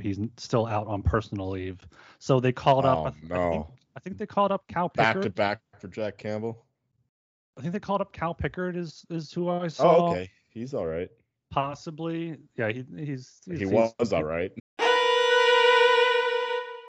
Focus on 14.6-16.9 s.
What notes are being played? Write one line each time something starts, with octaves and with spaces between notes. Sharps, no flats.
A#4 B4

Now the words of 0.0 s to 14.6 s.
he's still out on personal leave. So they called oh, up. I, no. I think, I think they called up Cal Pickard. Back to back for Jack Campbell. I think they called up Cal Pickard. Is is who I saw. Oh, okay. He's all right. Possibly, yeah. He, he's, he's he was he's, all right.